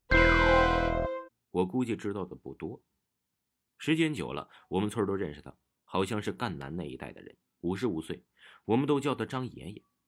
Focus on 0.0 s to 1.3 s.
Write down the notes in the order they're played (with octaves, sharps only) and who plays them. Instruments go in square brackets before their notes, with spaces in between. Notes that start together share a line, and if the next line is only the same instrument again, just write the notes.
[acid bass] E1 [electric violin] E4 B4 [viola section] C5 [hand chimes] G6 C7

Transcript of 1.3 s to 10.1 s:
我估计知道的不多。时间久了，我们村都认识他，好像是赣南那一带的人，五十五岁，我们都叫他张爷爷。